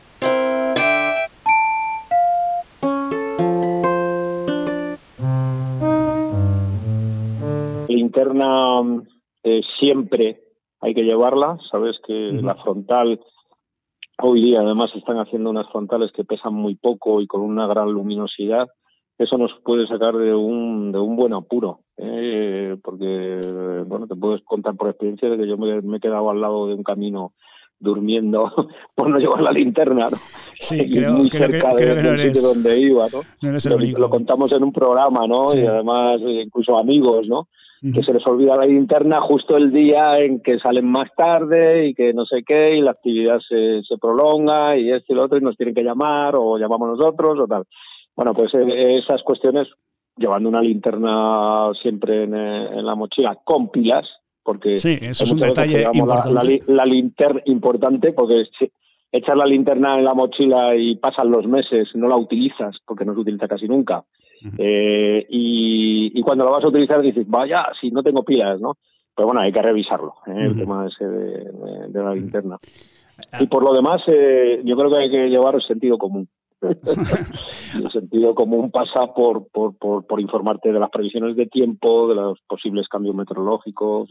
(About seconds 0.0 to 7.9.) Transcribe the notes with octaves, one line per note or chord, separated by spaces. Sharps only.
C4 E4 A#4
D3 E5 G5
A5 D7
F5
C#4
A4
F3
B5
C5
D4
D5
C3
D#4
G2
A2
D3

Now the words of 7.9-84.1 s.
linterna eh, siempre hay que llevarla. Sabes que la frontal hoy día, además, están haciendo unas frontales que pesan muy poco y con una gran luminosidad. Eso nos puede sacar de un de un buen apuro, ¿eh? porque bueno, te puedes contar por experiencia de que yo me, me he quedado al lado de un camino durmiendo por no llevar la linterna, ¿no? Sí, creo, muy cerca que, de, del sitio donde iba, ¿no? lo, contamos en un programa, ¿no? Y además eh, incluso amigos, ¿no? Que se les olvida la linterna justo el día en que salen más tarde y que no sé qué, y la actividad se, se prolonga y esto y lo otro, y nos tienen que llamar o llamamos nosotros o tal. Bueno, pues eh, esas cuestiones, llevando una linterna siempre en, en la mochila con pilas, porque sí, eso es un detalle importante. La, linterna importante, porque echar la linterna en la mochila y pasan los meses, no la utilizas, porque no se utiliza casi nunca. eh, y, y, cuando la vas a utilizar dices, vaya, si no tengo pilas, ¿no? Pero bueno, hay que revisarlo, ¿eh? el tema ese de, de, la linterna. Ah. Y por lo demás, eh, yo creo que hay que llevar el sentido común. el sentido común pasa por, por, por, informarte de las previsiones de tiempo, de los posibles cambios meteorológicos